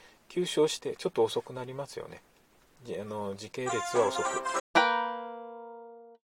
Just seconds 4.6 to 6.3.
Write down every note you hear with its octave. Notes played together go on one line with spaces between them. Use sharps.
A#3 A#4 B4 G5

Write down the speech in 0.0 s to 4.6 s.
急所してちょっと遅くなりますよね。あの時系列は遅く。